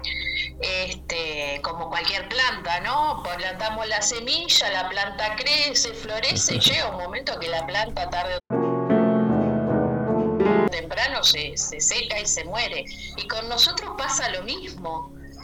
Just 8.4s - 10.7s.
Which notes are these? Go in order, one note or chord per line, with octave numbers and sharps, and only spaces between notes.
C3 F3 A#3 C#4 F#4
C3 F3 A3 A#3 C#4 F#4
E2 C3 D#3 G#3 B3
E2 C3 D#3 G#3 B3
D#2 D3 F3 A3
G3
D3 F3 G#3 A3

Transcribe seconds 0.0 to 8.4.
Este, como cualquier planta, ¿no? Plantamos la semilla, la planta crece, florece, llega un momento que la planta tarde o